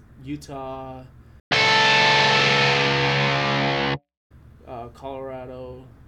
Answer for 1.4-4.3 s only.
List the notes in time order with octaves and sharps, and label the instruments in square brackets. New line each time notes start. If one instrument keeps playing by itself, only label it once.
[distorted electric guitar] C#2 A4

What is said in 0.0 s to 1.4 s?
Utah,